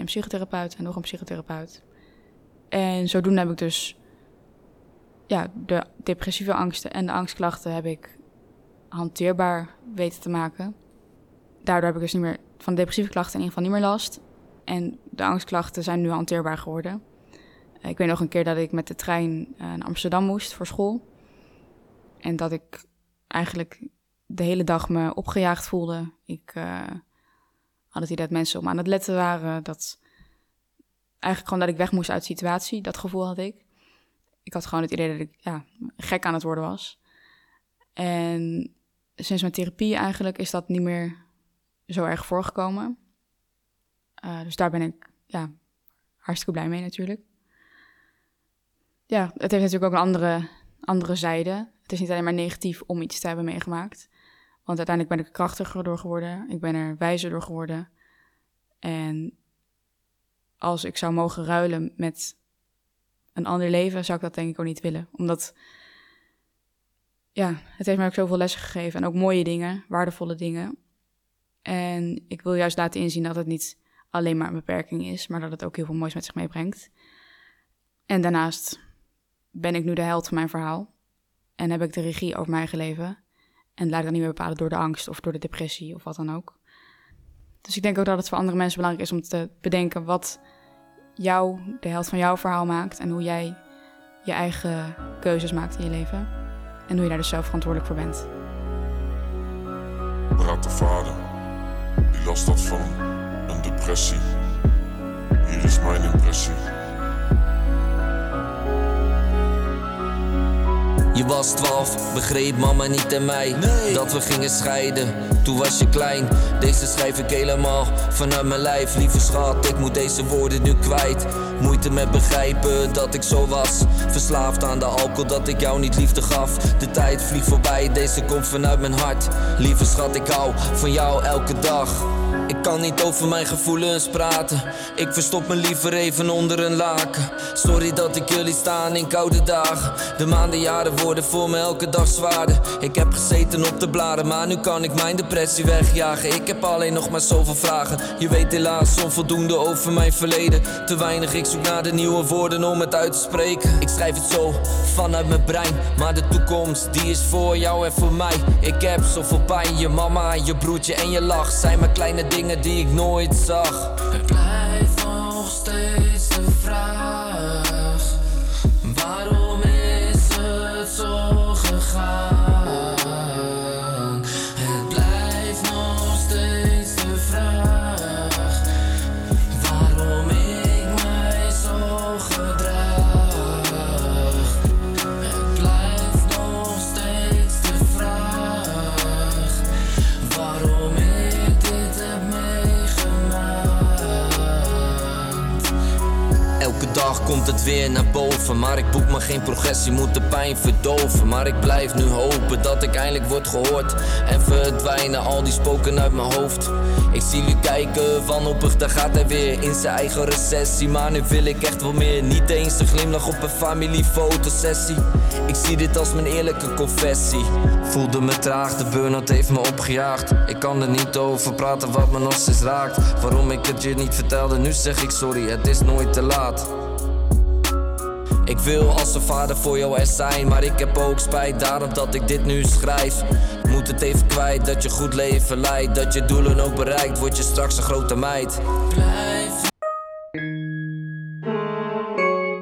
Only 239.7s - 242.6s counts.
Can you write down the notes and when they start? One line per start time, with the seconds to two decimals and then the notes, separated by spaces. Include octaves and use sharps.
239.82 D#5
240.34 D#3 G#6
241.43 G#3 A3
242.18 F#3 G#4 C#5 C#7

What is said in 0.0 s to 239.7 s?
psychotherapeut en nog een psychotherapeut. En zodoende heb ik dus ja, de depressieve angsten en de angstklachten heb ik hanteerbaar weten te maken. Daardoor heb ik dus niet meer van de depressieve klachten in ieder geval niet meer last. En de angstklachten zijn nu hanteerbaar geworden. Ik weet nog een keer dat ik met de trein uh, naar Amsterdam moest voor school. En dat ik eigenlijk de hele dag me opgejaagd voelde. Ik uh, had het idee dat mensen om aan het letten waren. Dat eigenlijk gewoon dat ik weg moest uit de situatie. Dat gevoel had ik. Ik had gewoon het idee dat ik ja, gek aan het worden was. En sinds mijn therapie eigenlijk is dat niet meer zo erg voorgekomen. Uh, dus daar ben ik ja, hartstikke blij mee natuurlijk. Ja, het heeft natuurlijk ook een andere, andere zijde. Het is niet alleen maar negatief om iets te hebben meegemaakt. Want uiteindelijk ben ik er krachtiger door geworden. Ik ben er wijzer door geworden. En als ik zou mogen ruilen met een ander leven, zou ik dat denk ik ook niet willen. Omdat, ja, het heeft mij ook zoveel lessen gegeven. En ook mooie dingen, waardevolle dingen. En ik wil juist laten inzien dat het niet alleen maar een beperking is, maar dat het ook heel veel moois met zich meebrengt. En daarnaast ben ik nu de held van mijn verhaal. En heb ik de regie over mijn eigen leven. En laat ik dat niet meer bepalen door de angst of door de depressie of wat dan ook. Dus ik denk ook dat het voor andere mensen belangrijk is om te bedenken wat jou de held van jouw verhaal maakt. En hoe jij je eigen keuzes maakt in je leven. En hoe je daar dus zelf verantwoordelijk voor bent. De last had van een depressie. Hier is mijn impressie. Je was twaalf, begreep mama niet en mij. Dat we gingen scheiden, toen was je klein. Deze schrijf ik helemaal vanuit mijn lijf. Lieve schat, ik moet deze woorden nu kwijt. Moeite met begrijpen dat ik zo was. Verslaafd aan de alcohol dat ik jou niet liefde gaf. De tijd vliegt voorbij, deze komt vanuit mijn hart. Lieve schat, ik hou van jou elke dag ik kan niet over mijn gevoelens praten. Ik verstop me liever even onder een laken. Sorry dat ik jullie staan in koude dagen. De maanden, jaren worden voor me elke dag zwaarder. Ik heb gezeten op de bladen, maar nu kan ik mijn depressie wegjagen. Ik heb alleen nog maar zoveel vragen. Je weet helaas onvoldoende over mijn verleden. Te weinig, ik zoek naar de nieuwe woorden om het uit te spreken. Ik schrijf het zo vanuit mijn brein, maar de toekomst die is voor jou en voor mij. Ik heb zoveel pijn, je mama, je broertje en je lach zijn mijn kleine dingen die ik nooit zag. Het blijft nog steeds de vraag: Elke dag komt het weer naar boven, maar ik boek me geen progressie, moet de pijn verdoven. Maar ik blijf nu hopen dat ik eindelijk word gehoord en verdwijnen al die spoken uit mijn hoofd. Ik zie jullie kijken wanhopig, daar gaat hij weer in zijn eigen recessie. Maar nu wil ik echt wel meer, niet eens een glimlach op een familiefotosessie. Ik zie dit als mijn eerlijke confessie. Voelde me traag, de burn-out heeft me opgejaagd. Ik kan er niet over praten wat me nog steeds raakt. Waarom ik het je niet vertelde, nu zeg ik sorry, het is nooit te laat. Ik wil als een vader voor jou er zijn, maar ik heb ook spijt daarom dat ik dit nu schrijf. Moet het even kwijt dat je goed leven leidt, dat je doelen ook bereikt, word je straks een grote meid. Blijft